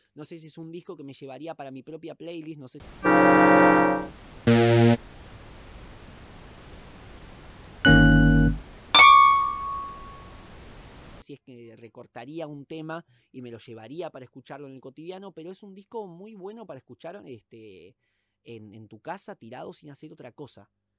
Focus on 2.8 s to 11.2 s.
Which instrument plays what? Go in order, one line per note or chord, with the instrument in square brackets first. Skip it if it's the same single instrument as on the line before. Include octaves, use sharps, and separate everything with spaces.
[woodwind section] A#2 C#3 F3 F#3 D#4 G4
[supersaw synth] A#2
[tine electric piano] G1 D#3 A#3 C#4 F#6
[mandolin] C#6 D6